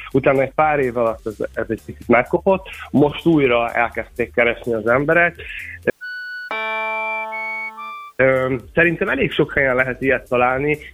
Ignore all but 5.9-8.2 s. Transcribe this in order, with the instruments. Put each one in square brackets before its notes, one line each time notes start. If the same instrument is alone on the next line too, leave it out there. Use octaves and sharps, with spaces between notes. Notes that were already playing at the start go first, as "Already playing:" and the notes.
[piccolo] F#6
[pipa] A3 [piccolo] D7
[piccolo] C#7
D6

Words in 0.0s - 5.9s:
Utána egy pár év alatt ez, ez egy picit megkopott, most újra elkezdték keresni az emberek.